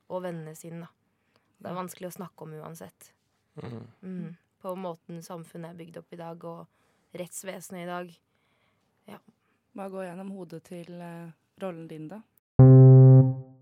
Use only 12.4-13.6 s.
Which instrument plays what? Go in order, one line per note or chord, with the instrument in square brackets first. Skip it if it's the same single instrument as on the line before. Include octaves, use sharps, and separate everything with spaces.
[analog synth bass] C3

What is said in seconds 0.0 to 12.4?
Og vennene sine, da. Det er vanskelig å snakke om uansett. Mm. Mm. På måten samfunnet er bygd opp i dag, og rettsvesenet i dag. Ja. Hva går gjennom hodet til uh, rollen din, da?